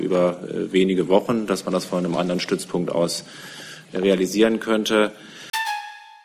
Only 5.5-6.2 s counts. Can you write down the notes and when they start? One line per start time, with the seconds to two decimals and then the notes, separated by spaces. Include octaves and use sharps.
5.53 A5
5.66 G#5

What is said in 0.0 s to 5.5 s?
über äh, wenige Wochen, dass man das von einem anderen Stützpunkt aus realisieren könnte.